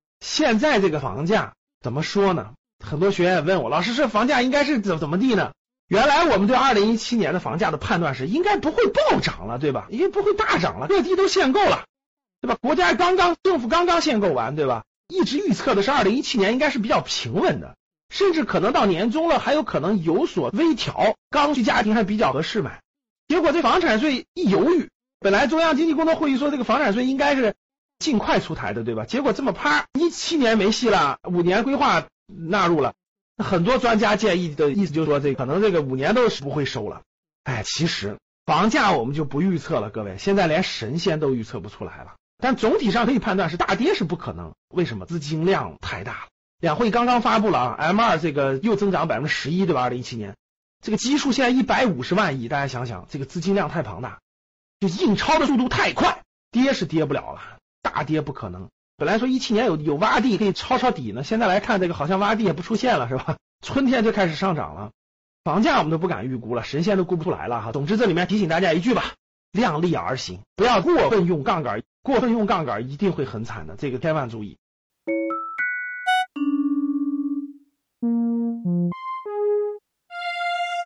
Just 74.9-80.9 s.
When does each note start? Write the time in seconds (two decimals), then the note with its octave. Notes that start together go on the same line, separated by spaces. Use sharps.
75.07 E4 C#5 C#7
75.30 E6
75.58 F#6 B6 C#7
76.07 F#5
76.36 C#4 D4
78.02 A#3
78.65 F3
78.92 C6
79.26 G#4
80.09 F5